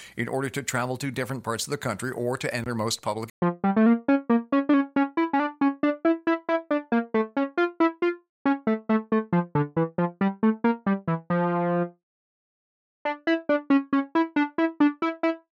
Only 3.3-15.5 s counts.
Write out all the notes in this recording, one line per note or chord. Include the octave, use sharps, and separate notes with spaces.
F3
G3
A3
A#3
C#4
A#3
C#4
D4
C#4
C#4
E4
C#4
D4
C#4
D4
E4
E4
E4
D4
A#3
A3
C#4
F4
E4
F4
C#4
A3
A3
A3
F3
D3
E3
F3
G3
A3
A#3
G3
E3
F3
D4
E4
D4
C#4
C#4
E4
D4
E4
D4
E4
E4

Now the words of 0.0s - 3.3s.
in order to travel to different parts of the country or to enter most public